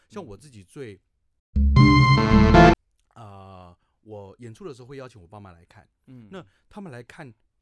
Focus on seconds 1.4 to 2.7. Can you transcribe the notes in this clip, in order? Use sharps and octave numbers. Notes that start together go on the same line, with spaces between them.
C#2
C3 G#3 D4 C6
C#3
A2
D1 G#3
E3 F3 A3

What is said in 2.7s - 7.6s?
呃，我演出的时候会邀请我爸妈来看，嗯。那他们来看